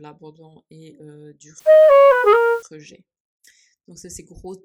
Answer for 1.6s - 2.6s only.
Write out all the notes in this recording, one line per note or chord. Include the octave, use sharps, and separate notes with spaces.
D#5
C#5
B4
G#4
A#4